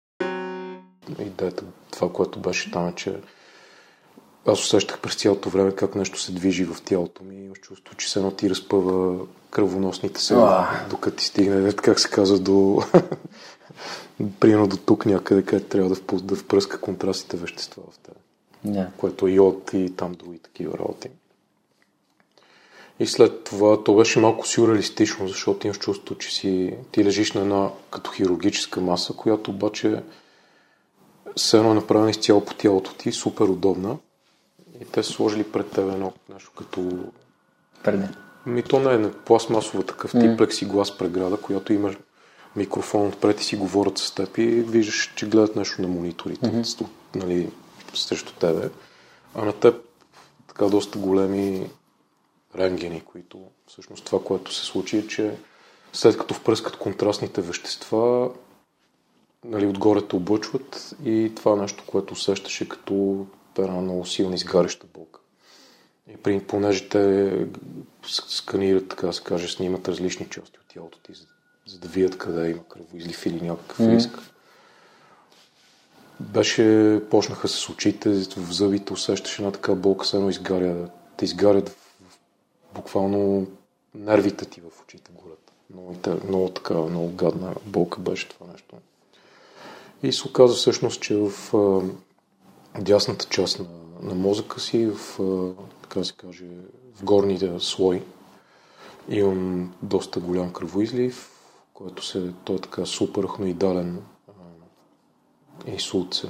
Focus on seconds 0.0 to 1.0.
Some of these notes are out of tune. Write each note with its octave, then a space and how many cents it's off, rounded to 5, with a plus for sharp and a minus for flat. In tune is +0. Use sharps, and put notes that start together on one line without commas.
F#3 +5 C4 +0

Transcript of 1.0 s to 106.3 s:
идеята, това, което беше там е, че аз усещах през цялото време как нещо се движи в тялото ми имаш чувство, че се едно ти разпъва кръвоносните се, докато ти стигне, как се казва, до примерно до тук някъде, където трябва да, впус, да впръска контрастите вещества в теб. Yeah. Което е йод и там други такива работи. И след това то беше малко сюрреалистично, защото имаш чувство, че си, ти лежиш на една като хирургическа маса, която обаче все едно е направена изцяло по тялото ти, супер удобна. И те са сложили пред тебе едно нещо като... Преди. Ми то не е пластмасова такъв тип Мгм. плексиглас преграда, която има микрофон отпред и си говорят с теб и виждаш, че гледат нещо на мониторите, mm-hmm. нали, срещу тебе. А на теб така доста големи рентгени, които всъщност това, което се случи е, че след като впръскат контрастните вещества, нали, отгоре те облъчват и това нещо, което усещаше като една много силна изгаряща болка. И при, понеже те сканират, така да се каже, снимат различни части от тялото ти, за, за да видят къде има кръвоизлив или някакъв риск. Беше, почнаха с очите, в зъбите усещаш една така болка, все едно изгаря, те изгарят в, в, буквално нервите ти в очите горят. Много, много така, много гадна болка беше това нещо. И се оказа всъщност, че в дясната част на, на мозъка си, в, така се каже, в горния слой, имам доста голям кръвоизлив, който се, той е така супер-хноидален а, инсулт се